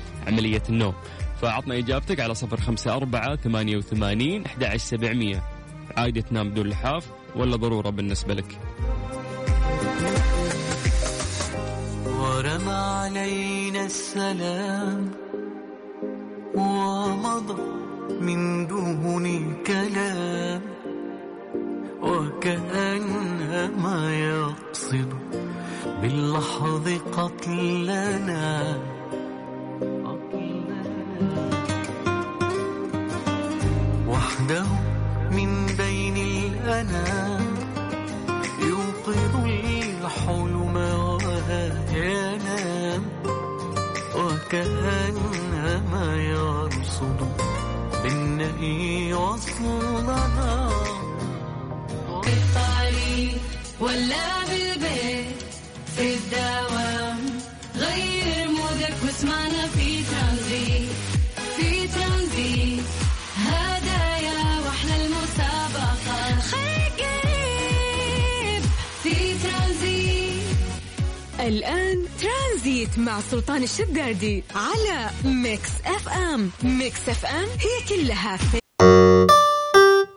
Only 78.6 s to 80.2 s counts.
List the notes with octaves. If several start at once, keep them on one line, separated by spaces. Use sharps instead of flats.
F#2
D5
G4